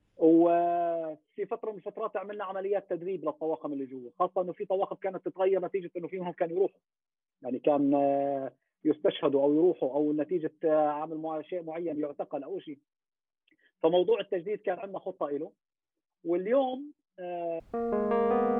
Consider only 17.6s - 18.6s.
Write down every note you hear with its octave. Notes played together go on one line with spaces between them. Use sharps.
A#3
G#3
A#3
B3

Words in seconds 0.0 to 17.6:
وفي فترة من الفترات عملنا عمليات تدريب للطواقم اللي جوا خاصة إنه في طواقم كانت تتغير نتيجة إنه في منهم كانوا يروحوا. يعني كان آه، يستشهدوا أو يروحوا أو نتيجة آه، عمل شيء معين يعتقل أو شيء. فموضوع التجديد كان عندنا خطة له واليوم